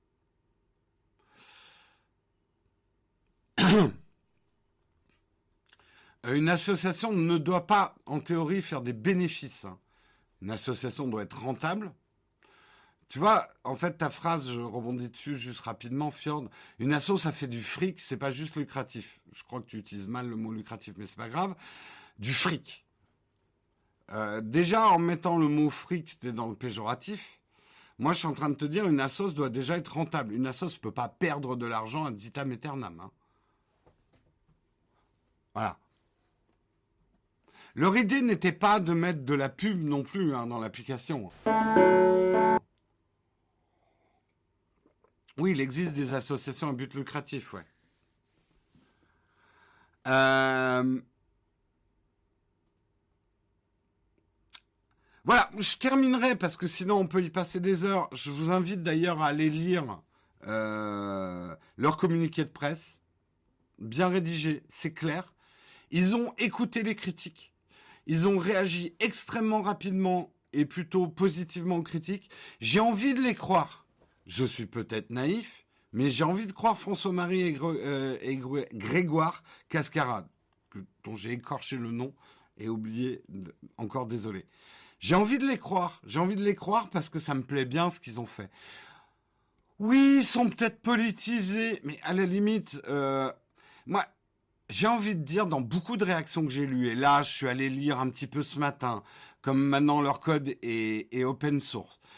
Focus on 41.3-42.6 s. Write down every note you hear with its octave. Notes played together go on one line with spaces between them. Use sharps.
A3
A3
F#3
A3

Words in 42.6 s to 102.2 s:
Hein. Oui, il existe des associations à but lucratif, ouais. Euh... Voilà, je terminerai parce que sinon on peut y passer des heures. Je vous invite d'ailleurs à aller lire euh, leur communiqué de presse, bien rédigé, c'est clair. Ils ont écouté les critiques, ils ont réagi extrêmement rapidement et plutôt positivement critiques. J'ai envie de les croire. Je suis peut-être naïf, mais j'ai envie de croire François-Marie et, euh, Grégoire Cascarade, dont j'ai écorché le nom et oublié, encore désolé. J'ai envie de les croire. J'ai envie de les croire parce que ça me plaît bien ce qu'ils ont fait. Oui, ils sont peut-être politisés, mais à la limite, euh, moi, j'ai envie de dire dans beaucoup de réactions que j'ai lues, et là, je suis allé lire un petit peu ce matin, comme maintenant leur code est, open source,